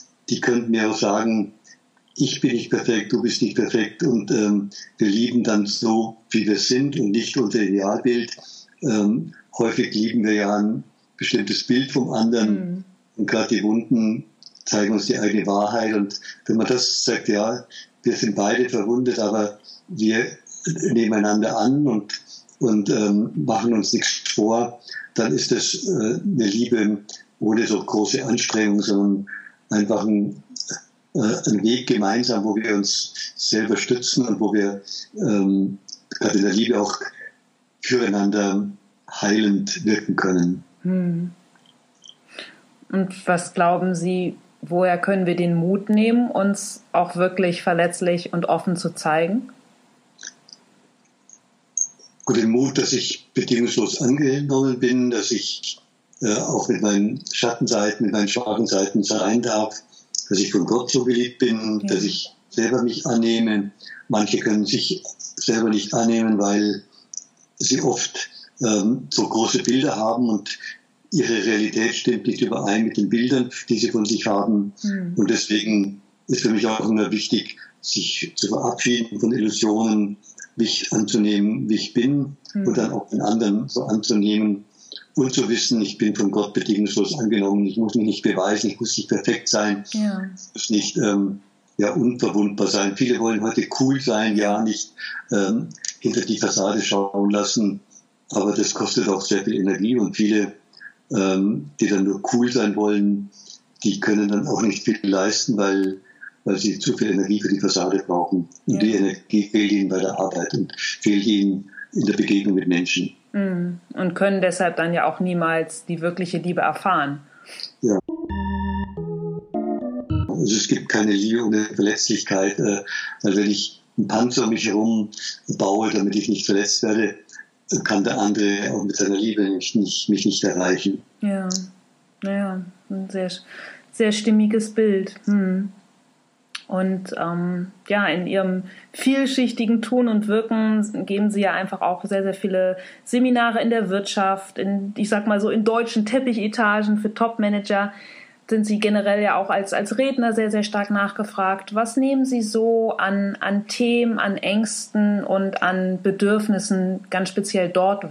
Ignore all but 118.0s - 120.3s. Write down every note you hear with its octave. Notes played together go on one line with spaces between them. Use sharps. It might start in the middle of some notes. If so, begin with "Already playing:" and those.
D#4 E4
D#2 G3 A#5 A6
E3 G#4
A3 D4 F4 D#5 F5
B3 D5
F2 A2 D#3 D#4 E6 F#6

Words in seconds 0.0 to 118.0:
die könnten mir auch sagen, ich bin nicht perfekt, du bist nicht perfekt und ähm, wir lieben dann so, wie wir sind und nicht unser Idealbild. Ähm, häufig lieben wir ja ein bestimmtes Bild vom anderen mhm. und gerade die Wunden zeigen uns die eigene Wahrheit. Und wenn man das sagt, ja, wir sind beide verwundet, aber wir nehmen einander an und, und ähm, machen uns nichts vor, dann ist das äh, eine Liebe ohne so große Anstrengung, sondern einfach ein, äh, ein Weg gemeinsam, wo wir uns selber stützen und wo wir ähm, gerade in der Liebe auch füreinander heilend wirken können. Hm. Und was glauben Sie, woher können wir den Mut nehmen, uns auch wirklich verletzlich und offen zu zeigen? Gut, den Mut, dass ich bedingungslos angenommen bin, dass ich äh, auch mit meinen Schattenseiten, mit meinen schwachen Seiten sein darf, dass ich von Gott so geliebt bin, ja. dass ich selber mich annehme. Manche können sich selber nicht annehmen, weil sie oft ähm, so große Bilder haben und ihre Realität stimmt nicht überein mit den Bildern, die sie von sich haben. Mhm. Und deswegen ist für mich auch immer wichtig, sich zu verabschieden von Illusionen, mich anzunehmen, wie ich bin mhm. und dann auch den anderen so anzunehmen und zu wissen, ich bin von Gott bedingungslos angenommen. Ich muss mich nicht beweisen, ich muss nicht perfekt sein, ja. ich muss nicht ähm, ja, unverwundbar sein. Viele wollen heute cool sein, ja, nicht ähm, hinter die Fassade schauen lassen, aber das kostet auch sehr viel Energie und viele ähm, die dann nur cool sein wollen, die können dann auch nicht viel leisten, weil, weil sie zu viel Energie für die Fassade brauchen. Und ja. die Energie fehlt ihnen bei der Arbeit und fehlt ihnen in der Begegnung mit Menschen. Mhm. Und können deshalb dann ja auch niemals die wirkliche Liebe erfahren. Ja,